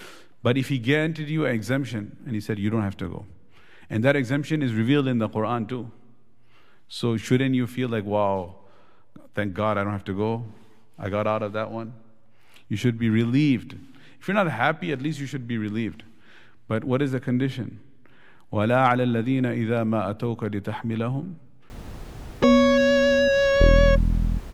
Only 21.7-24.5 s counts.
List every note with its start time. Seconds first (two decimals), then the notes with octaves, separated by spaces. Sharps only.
22.43 B3 C#5
23.60 E1